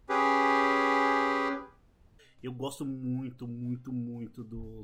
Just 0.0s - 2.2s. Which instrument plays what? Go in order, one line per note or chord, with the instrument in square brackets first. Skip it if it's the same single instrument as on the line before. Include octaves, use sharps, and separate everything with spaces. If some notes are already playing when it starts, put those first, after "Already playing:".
[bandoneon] C#4 G4 G#4 B4